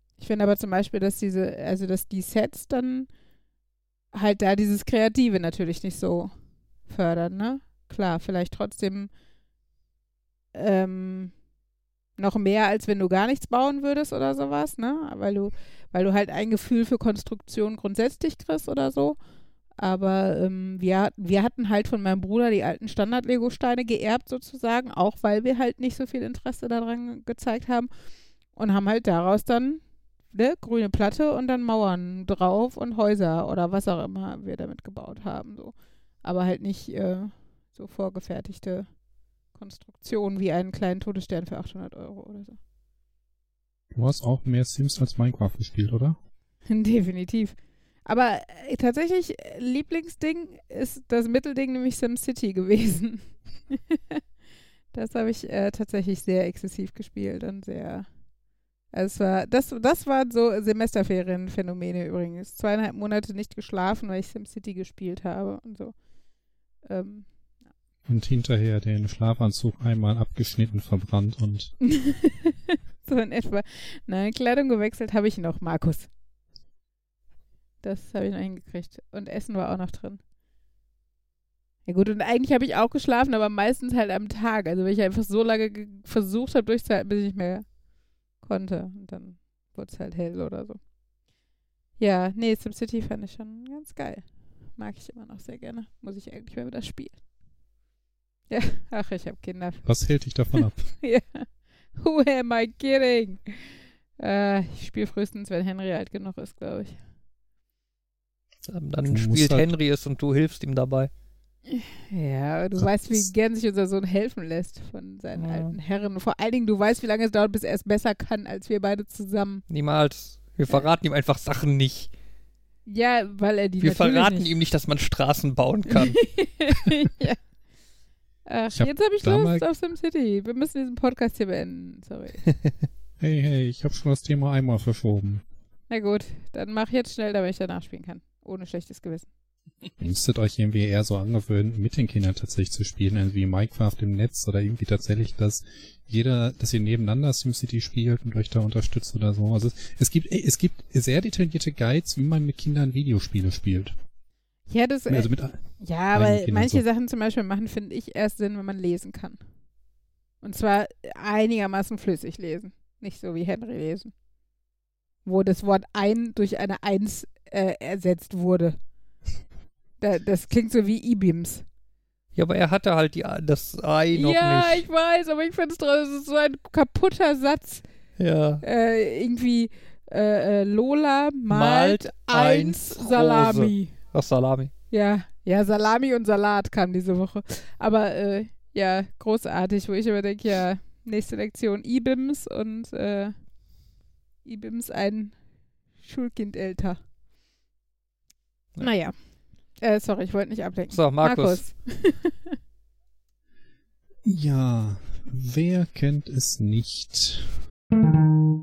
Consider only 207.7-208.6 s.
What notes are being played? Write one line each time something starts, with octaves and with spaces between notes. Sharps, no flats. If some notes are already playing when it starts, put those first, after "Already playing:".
A3
D#3
D#3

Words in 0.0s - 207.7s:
ich finde aber zum Beispiel, dass diese, also dass die Sets dann halt da dieses Kreative natürlich nicht so fördern, ne? Klar, vielleicht trotzdem ähm, noch mehr, als wenn du gar nichts bauen würdest oder sowas, ne? Weil du, weil du halt ein Gefühl für Konstruktion grundsätzlich kriegst oder so. Aber ähm, wir, wir hatten halt von meinem Bruder die alten Standard-Lego-Steine geerbt sozusagen, auch weil wir halt nicht so viel Interesse daran gezeigt haben und haben halt daraus dann ne, grüne Platte und dann Mauern drauf und Häuser oder was auch immer wir damit gebaut haben. So. Aber halt nicht äh, so vorgefertigte Konstruktionen wie einen kleinen Todesstern für 800 Euro oder so. Du hast auch mehr Sims als Minecraft gespielt, oder? Definitiv. Aber äh, tatsächlich, äh, Lieblingsding ist das Mittelding, nämlich SimCity gewesen. das habe ich äh, tatsächlich sehr exzessiv gespielt und sehr. Es war, das, das waren so Semesterferienphänomene übrigens. Zweieinhalb Monate nicht geschlafen, weil ich SimCity gespielt habe und so. Ähm, und hinterher den Schlafanzug einmal abgeschnitten verbrannt und so in etwa. Nein, Kleidung gewechselt habe ich noch, Markus. Das habe ich noch hingekriegt. Und Essen war auch noch drin. Ja gut, und eigentlich habe ich auch geschlafen, aber meistens halt am Tag. Also wenn ich einfach so lange ge- versucht habe durchzuhalten, bis ich nicht mehr konnte. Und dann wurde es halt hell oder so. Ja, nee, SimCity fand ich schon ganz geil. Mag ich immer noch sehr gerne. Muss ich eigentlich mal wieder spielen. Ja, ach, ich habe Kinder. was hält dich davon ab? Ja. Who am I kidding? Äh, ich spiele frühestens, wenn Henry alt genug ist, glaube ich. Ähm, Dann Du spielt halt- Henry es und du hilfst ihm dabei. Ja, du So, weißt, wie gern sich unser Sohn helfen lässt von seinen Ja. alten Herren. Vor allen Dingen, du weißt, wie lange es dauert, bis er es besser kann, als wir beide zusammen. Niemals. Wir verraten ihm einfach Sachen nicht. Ja, weil er die Wir verraten nicht. ihm nicht, dass man Straßen bauen kann. ja. Ach, hab jetzt habe ich Lust auf SimCity. Wir müssen diesen Podcast hier beenden. Sorry. Hey, hey, ich habe schon das Thema einmal verschoben. Na gut, dann mach jetzt schnell, damit ich danach spielen kann. Ohne schlechtes Gewissen. Ihr müsstet euch irgendwie eher so angewöhnen, mit den Kindern tatsächlich zu spielen, also wie Minecraft im Netz oder irgendwie tatsächlich, dass jeder, dass ihr nebeneinander SimCity spielt und euch da unterstützt oder so. Also es, gibt, es gibt sehr detaillierte Guides, wie man mit Kindern Videospiele spielt. Ja, das, Also mit, Ja, Eigenen aber Kindern manche so. Sachen zum Beispiel machen, finde ich, erst Sinn, wenn man lesen kann. Und zwar einigermaßen flüssig lesen. Nicht so wie Henry lesen. Wo das Wort ein durch eine Eins äh, ersetzt wurde. Da, das klingt so wie E-Beams. ja, aber er hatte halt die, das Ei noch Ja, nicht. ich weiß, aber ich finde es so ein kaputter Satz. Ja. Äh, irgendwie äh, äh, Lola malt, Malt eins Salami. Ach, Salami. Ja, ja, Salami und Salat kam diese Woche. Aber äh, ja, großartig, wo ich immer denke, ja, nächste Lektion IBIMS und äh, IBIMS ein Schulkind älter. Ja. Naja. Äh, sorry, ich wollte nicht ablenken. So, Markus. Ja, wer kennt es nicht?